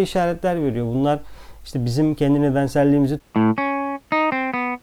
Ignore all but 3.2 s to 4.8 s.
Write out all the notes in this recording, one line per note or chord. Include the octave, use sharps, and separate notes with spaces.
A2
C#4
D#4
C4
B3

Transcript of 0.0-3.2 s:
işaretler veriyor. Bunlar işte bizim kendi nedenselliğimizi